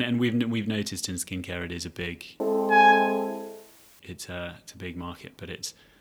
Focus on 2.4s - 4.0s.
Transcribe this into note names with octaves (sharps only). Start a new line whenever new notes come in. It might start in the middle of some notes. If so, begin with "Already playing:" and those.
Already playing: G#3 C4 E4 A4
G#5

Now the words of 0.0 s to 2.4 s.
and we've we've noticed in skincare it is a big